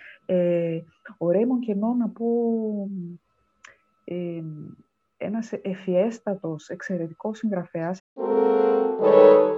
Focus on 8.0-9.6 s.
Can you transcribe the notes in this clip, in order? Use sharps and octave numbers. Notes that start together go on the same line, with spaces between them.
G#3 A#3 C4 F#4 A4 A#4
D#3 G3 G#3 A4 B4 C#5